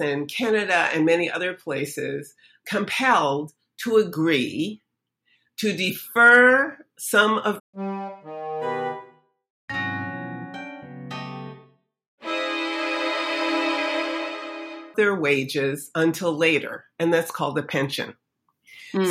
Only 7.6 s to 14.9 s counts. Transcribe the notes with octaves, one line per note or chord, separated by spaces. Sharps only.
G3
D#3
B2 G4 B4
G#2 C3 F#3 C#4 E4 A#6
B2 E3 F3
C#4 D4 G5
C#3 F#3 B3
A3 G4 D#5
D4 E4 G#4 C5 D#5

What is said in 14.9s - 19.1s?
their wages until later, and that's called a pension. Mm.